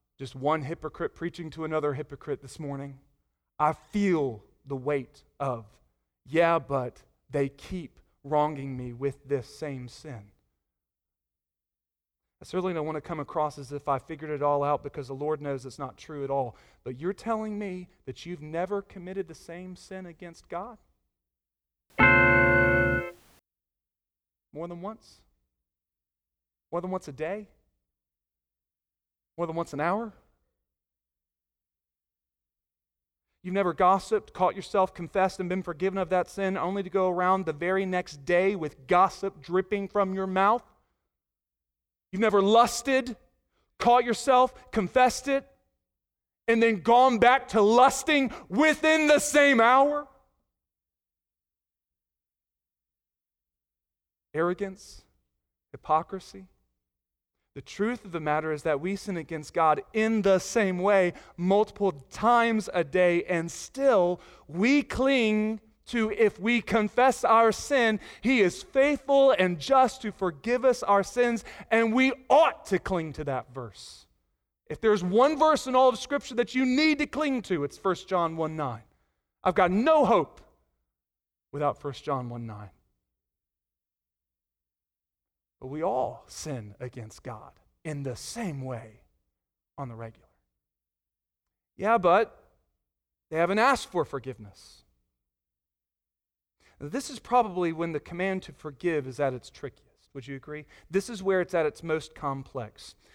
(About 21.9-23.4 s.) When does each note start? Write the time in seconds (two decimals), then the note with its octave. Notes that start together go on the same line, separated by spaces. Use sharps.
22.00 D2 C3 B3 F4 A4 C5 C#5 F#6